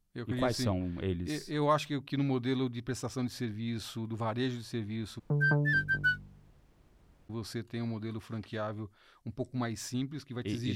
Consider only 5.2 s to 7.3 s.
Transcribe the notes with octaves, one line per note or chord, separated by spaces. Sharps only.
D3
G6
D3
A6
G1 G6
G6
G1
F#6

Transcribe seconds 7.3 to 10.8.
você tem um modelo franqueável um pouco mais simples, que vai te exigir...